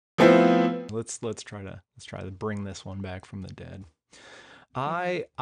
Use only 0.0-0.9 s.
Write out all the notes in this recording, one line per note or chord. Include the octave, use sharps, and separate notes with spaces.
F3 A3 B3 C4 E4 F4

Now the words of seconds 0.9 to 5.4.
Let's let's try to let's try to bring this one back from the dead. I mm-hmm.